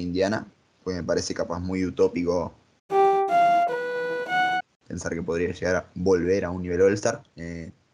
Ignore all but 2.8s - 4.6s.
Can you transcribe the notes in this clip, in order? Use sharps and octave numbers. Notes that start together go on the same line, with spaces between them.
G4
F5
B4
F#5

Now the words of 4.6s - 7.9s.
pensar que podría llegar a volver a un nivel All-Star, eh,